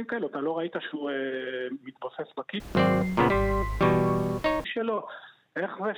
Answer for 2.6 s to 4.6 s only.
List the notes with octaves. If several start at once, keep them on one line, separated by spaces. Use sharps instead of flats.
G#1 F#3 C4 D5 C7
A#2 C#3 B3
G#1 G3 C6 B6
B2 E3 G3 C#6
D#4 C#5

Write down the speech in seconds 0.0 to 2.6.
כאלו? אתה לא ראית שהוא מתבוסס בכי